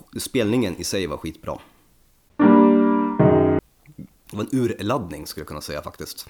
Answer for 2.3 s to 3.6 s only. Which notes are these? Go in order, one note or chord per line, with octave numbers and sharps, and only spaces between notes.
G3 A#3 D4
F#2 D#3 G#3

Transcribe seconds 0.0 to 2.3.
spelningen i sig var skitbra.